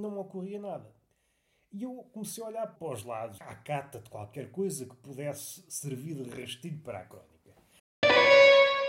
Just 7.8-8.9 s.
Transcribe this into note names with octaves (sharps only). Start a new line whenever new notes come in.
D5
B4
C#5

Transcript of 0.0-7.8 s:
não me ocorria nada. E eu comecei a olhar para os lados, à cata de qualquer coisa que pudesse servir de rastilho para a crónica.